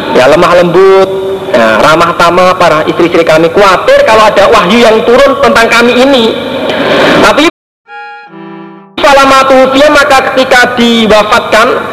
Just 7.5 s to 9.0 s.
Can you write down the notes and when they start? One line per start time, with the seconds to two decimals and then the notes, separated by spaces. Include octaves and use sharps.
7.87 A#4 G#5
8.30 E3 G3